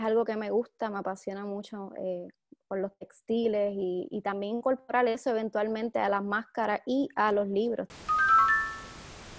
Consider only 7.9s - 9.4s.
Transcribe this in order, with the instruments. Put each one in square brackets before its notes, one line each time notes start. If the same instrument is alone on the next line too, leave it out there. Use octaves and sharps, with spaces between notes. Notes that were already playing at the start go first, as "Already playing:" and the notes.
[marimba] D#6
G6
E6
C#6
A6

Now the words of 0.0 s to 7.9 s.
algo que me gusta, me apasiona mucho eh, con los textiles y, también incorporar eso eventualmente a las máscaras y a los libros